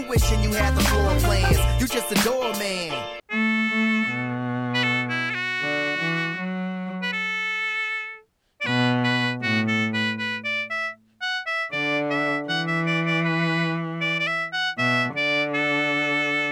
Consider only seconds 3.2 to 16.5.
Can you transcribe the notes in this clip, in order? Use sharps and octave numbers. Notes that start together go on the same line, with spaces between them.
A3 A4
A3
B2
B4
A4
E4
A4
F#4
D3
E3
F#3
B4
A4
D5
B2 B4
B4
A2 F#4
A4
B4
B4
D5
E5
F#5
E5
D3 D5
E5
E3 F#5
E5
D5
D5
B4
D5
D5
E5
F#5
B2 E5
D3 D5
A4